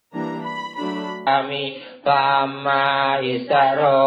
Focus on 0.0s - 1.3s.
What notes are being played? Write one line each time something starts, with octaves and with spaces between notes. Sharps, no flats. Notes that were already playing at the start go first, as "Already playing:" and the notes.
E3 G3 A#3 D4 A#5
B5
F#3 A3 D4 B5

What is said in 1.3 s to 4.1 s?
มิธรรมาอิสโร